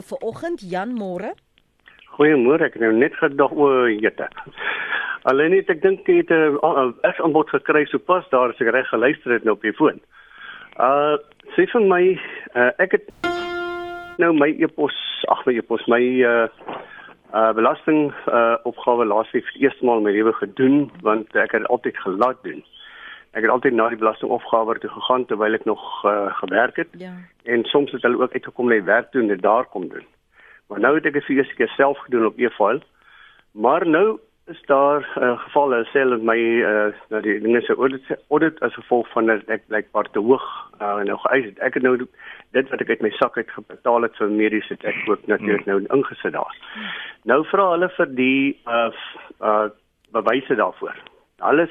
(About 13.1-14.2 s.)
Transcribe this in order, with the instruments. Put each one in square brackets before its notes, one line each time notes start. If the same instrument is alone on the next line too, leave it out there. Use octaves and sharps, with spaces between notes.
[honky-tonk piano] F4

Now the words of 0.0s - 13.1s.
vanoggend. Jan, môre. Goeiemôre, ek het nou net gedag o, jette. Alleen net ek dink jy het 'n aanbod gekry sopas daar as ek reg geluister het nou op die foon. Uh sê vir my, uh, ek het